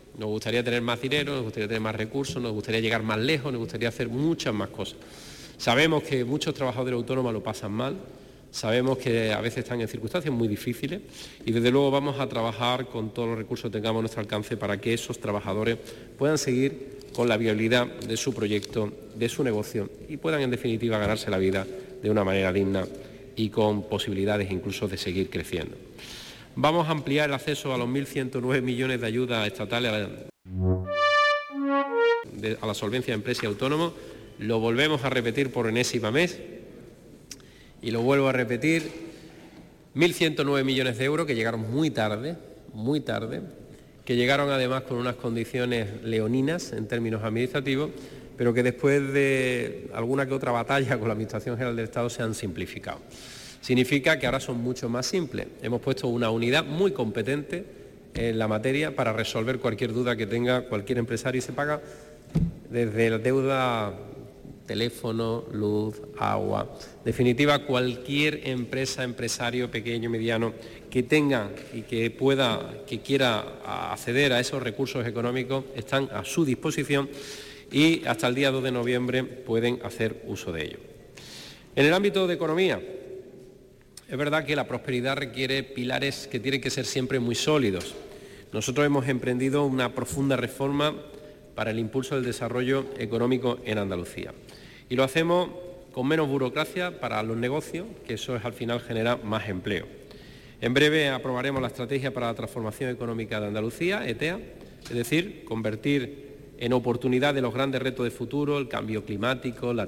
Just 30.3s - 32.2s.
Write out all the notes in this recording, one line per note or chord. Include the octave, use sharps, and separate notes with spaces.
F#2
D5
C#4
A#4